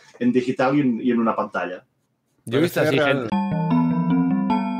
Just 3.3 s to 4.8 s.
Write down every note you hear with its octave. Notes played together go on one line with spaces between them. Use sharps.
G3 A5
E3
B3 B5
F3
C4
G3
B3 A5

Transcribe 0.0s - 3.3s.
en digital y en, y en una pantalla. Yo he visto así, real.